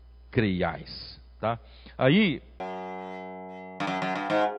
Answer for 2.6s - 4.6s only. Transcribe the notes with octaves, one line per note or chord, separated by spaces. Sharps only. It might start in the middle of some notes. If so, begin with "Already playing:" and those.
Already playing: F#2
G2
F#2
F#2
G2
G#2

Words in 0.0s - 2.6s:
creiais. Tá? Aí,